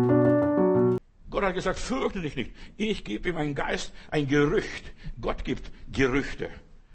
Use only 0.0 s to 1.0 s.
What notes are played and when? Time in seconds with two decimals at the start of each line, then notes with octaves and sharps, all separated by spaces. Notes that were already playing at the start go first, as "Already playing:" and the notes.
Already playing: B2
0.09 D4
0.25 D4
0.42 D4
0.57 F#3
0.75 B2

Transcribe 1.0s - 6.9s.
Gott hat gesagt, fürchte dich nicht. Ich gebe ihm einen Geist, ein Gerücht. Gott gibt Gerüchte.